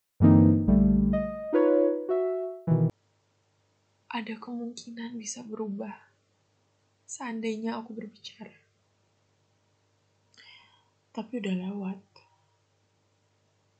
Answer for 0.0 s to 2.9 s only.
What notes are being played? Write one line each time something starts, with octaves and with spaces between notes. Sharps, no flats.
G2 D3 E3 A#3 C4 D#4
A#1 D3 G3 A3
D#5
D#4 F4 B4 C#5
F#4 E5
B2 D#3 E3